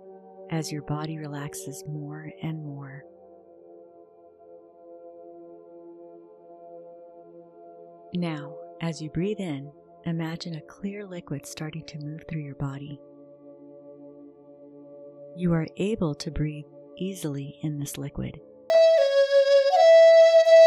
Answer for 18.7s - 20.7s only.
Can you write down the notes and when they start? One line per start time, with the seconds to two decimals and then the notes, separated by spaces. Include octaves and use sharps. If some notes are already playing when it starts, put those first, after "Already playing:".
Already playing: E5
18.98 C#5
19.71 F#5
19.76 E5
20.46 E5